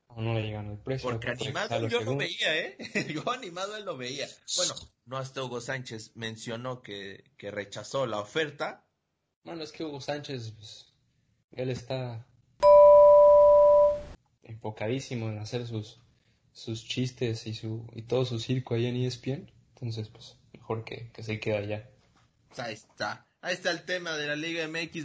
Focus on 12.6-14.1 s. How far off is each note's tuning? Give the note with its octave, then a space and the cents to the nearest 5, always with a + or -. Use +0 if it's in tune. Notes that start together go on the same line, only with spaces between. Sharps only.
D5 +0 B5 +0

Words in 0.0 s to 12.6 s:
O no le llegaron al precio. Porque animado yo lo veía, ¿eh? yo animado él lo veía. Bueno, no hasta Hugo Sánchez mencionó que, que rechazó la oferta. Bueno, es que Hugo Sánchez, pues, él está